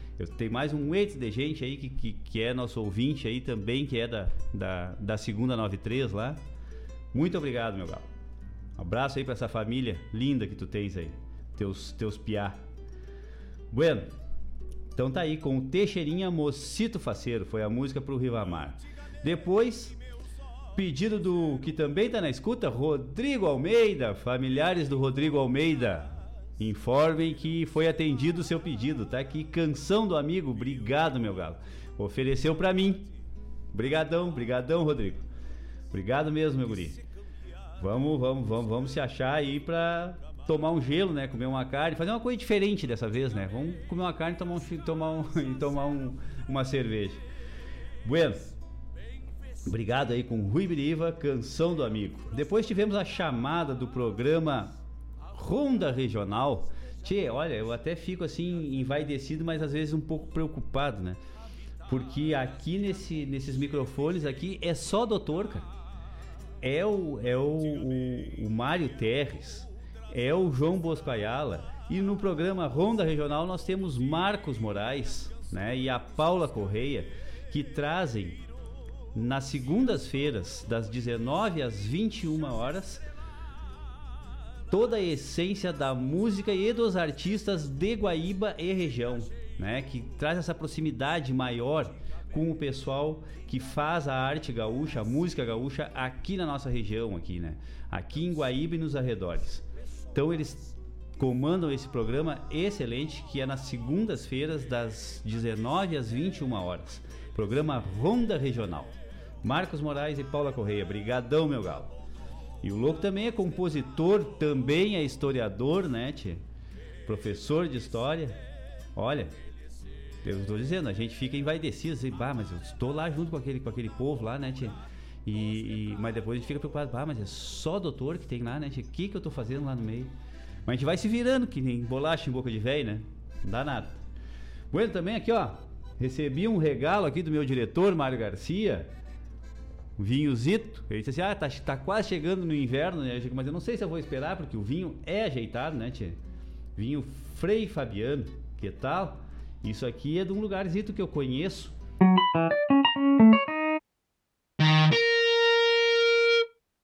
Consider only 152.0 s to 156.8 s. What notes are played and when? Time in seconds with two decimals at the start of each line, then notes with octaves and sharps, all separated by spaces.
152.01 F#3
152.18 B5
152.35 E3
152.51 D5
152.70 C#4
152.85 A#5
152.96 C#4
153.20 A3
153.33 C#5
153.48 D#4
154.60 D#3
154.92 A#4